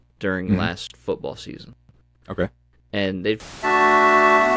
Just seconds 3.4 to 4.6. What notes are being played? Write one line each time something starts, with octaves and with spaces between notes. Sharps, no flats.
A3 D4 F#4 E5 A5
B3 F#4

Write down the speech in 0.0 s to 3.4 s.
during Mhm. last football season. Okay. And they'd